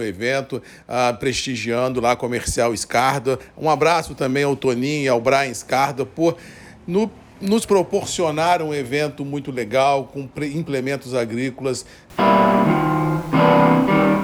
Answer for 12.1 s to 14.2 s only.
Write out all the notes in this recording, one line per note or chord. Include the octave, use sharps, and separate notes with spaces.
B2 G3 A#3 E4
D#3 F3
C3 E3 A#3 B3 D4
D#3 G3